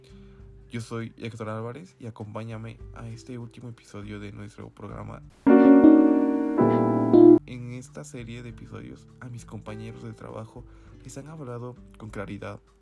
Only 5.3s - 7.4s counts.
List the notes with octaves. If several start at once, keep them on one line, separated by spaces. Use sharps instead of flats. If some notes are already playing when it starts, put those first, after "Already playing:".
A#3 C#4 D4 F#4
C#4
C#4 D#4
A#2 G3 B3 E4 A4
D#4 F4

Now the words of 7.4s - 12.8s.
En esta serie de episodios a mis compañeros de trabajo les han hablado con claridad